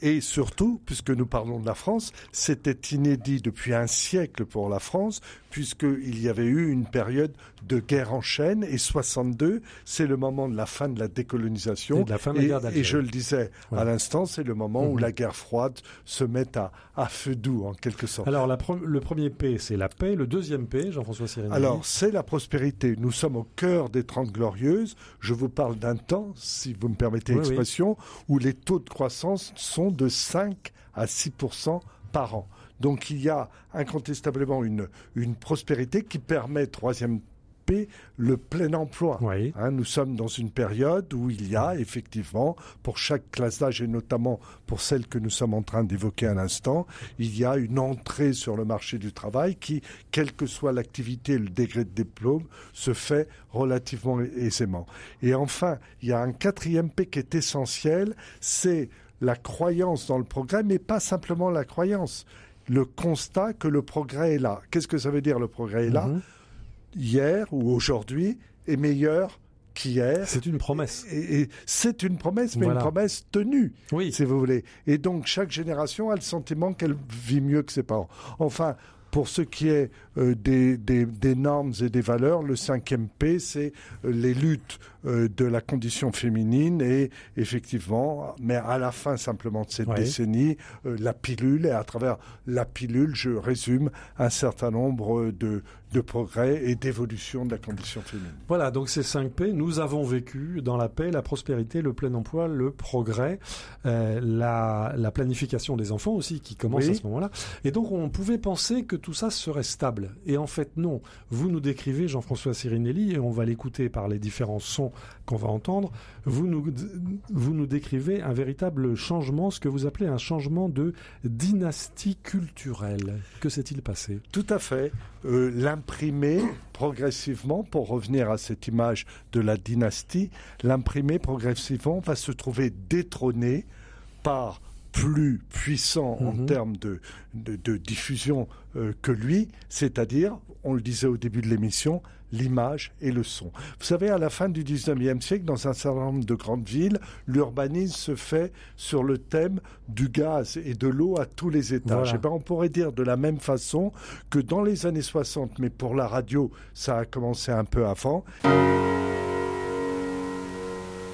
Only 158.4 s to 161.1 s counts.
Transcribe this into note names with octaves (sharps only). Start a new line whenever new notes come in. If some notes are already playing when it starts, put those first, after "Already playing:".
F#2 C#3 C#4 A#4